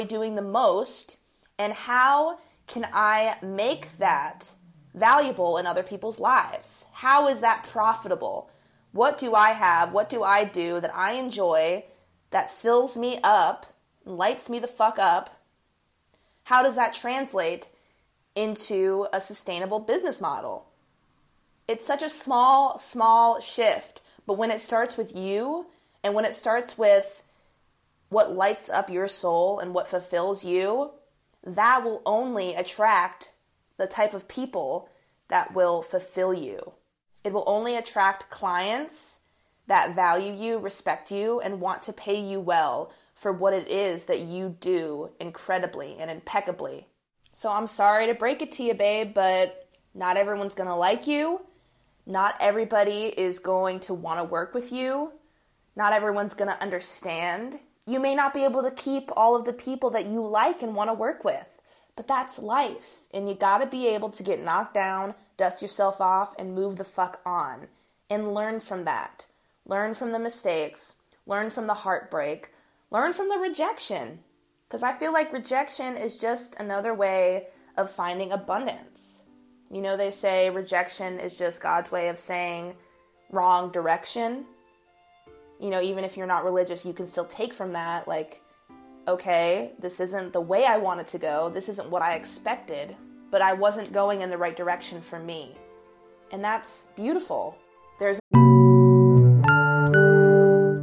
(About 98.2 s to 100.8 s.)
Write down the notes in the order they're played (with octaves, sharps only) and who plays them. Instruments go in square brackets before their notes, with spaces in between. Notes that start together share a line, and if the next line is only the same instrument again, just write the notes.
[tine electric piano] C3 A#3 B5 [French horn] F#3
[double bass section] B2
[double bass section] D3 [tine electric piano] A5 F6
[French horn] G3 [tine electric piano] F#6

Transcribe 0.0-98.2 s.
doing the most? And how can I make that valuable in other people's lives? How is that profitable? What do I have? What do I do that I enjoy that fills me up, lights me the fuck up? How does that translate into a sustainable business model? It's such a small, small shift, but when it starts with you and when it starts with what lights up your soul and what fulfills you, that will only attract the type of people that will fulfill you. It will only attract clients that value you, respect you, and want to pay you well for what it is that you do incredibly and impeccably. So I'm sorry to break it to you, babe, but not everyone's gonna like you. Not everybody is going to wanna work with you. Not everyone's gonna understand. You may not be able to keep all of the people that you like and wanna work with, but that's life. And you gotta be able to get knocked down, dust yourself off, and move the fuck on. And learn from that. Learn from the mistakes. Learn from the heartbreak. Learn from the rejection. Because I feel like rejection is just another way of finding abundance. You know, they say rejection is just God's way of saying wrong direction. You know, even if you're not religious, you can still take from that, like, okay, this isn't the way I wanted to go, this isn't what I expected, but I wasn't going in the right direction for me. And that's beautiful. There's